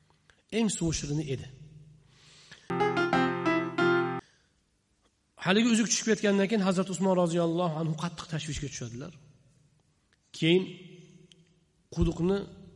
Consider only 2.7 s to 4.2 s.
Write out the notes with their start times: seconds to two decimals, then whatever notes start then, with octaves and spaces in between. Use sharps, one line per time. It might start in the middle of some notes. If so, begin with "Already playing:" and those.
Already playing: C3 F3
2.80 G#4
2.97 F4
3.13 C3 F3 C4
3.46 E4
3.78 C3 F3 F4